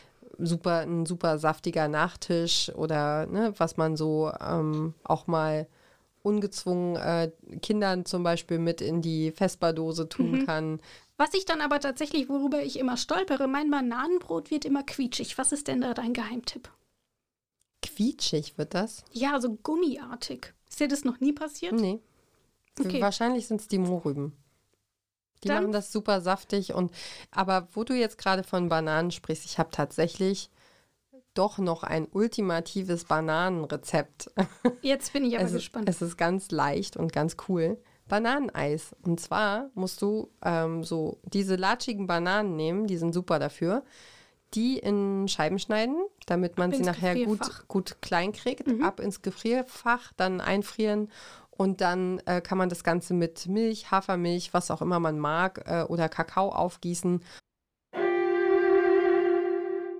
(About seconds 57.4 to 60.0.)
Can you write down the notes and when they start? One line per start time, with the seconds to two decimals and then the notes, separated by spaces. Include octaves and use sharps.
57.93 F4 G4